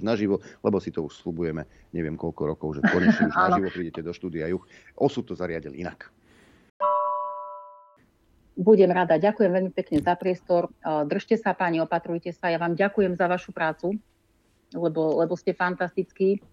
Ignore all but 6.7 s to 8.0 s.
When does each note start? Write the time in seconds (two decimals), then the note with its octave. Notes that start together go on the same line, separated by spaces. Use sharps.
6.80 D5 B5 C#6 E6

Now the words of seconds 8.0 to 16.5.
Budem rada. Ďakujem veľmi pekne za priestor. Držte sa, páni, opatrujte sa. Ja vám ďakujem za vašu prácu, lebo, lebo ste fantastickí.